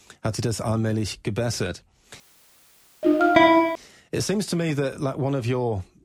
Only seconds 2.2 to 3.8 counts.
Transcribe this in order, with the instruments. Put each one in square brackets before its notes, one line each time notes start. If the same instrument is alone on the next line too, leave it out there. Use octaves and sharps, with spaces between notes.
[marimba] D#4 F4 D#5
F5 F6
[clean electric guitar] E4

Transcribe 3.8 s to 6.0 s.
It seems to me that like one of your